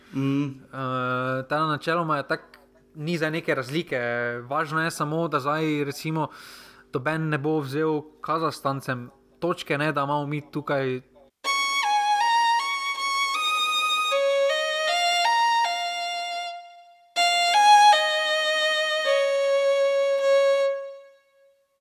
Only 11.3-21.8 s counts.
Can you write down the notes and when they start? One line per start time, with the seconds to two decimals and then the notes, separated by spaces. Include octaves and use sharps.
11.45 C#6
11.84 G#5
12.21 A#5
12.59 C#6
12.98 C#6
13.35 D#6
14.12 C#5
14.50 D#5
14.87 F5
15.25 A#5
15.64 F5
17.16 F5
17.53 G#5
17.92 D#5
19.06 C#5
20.20 C#5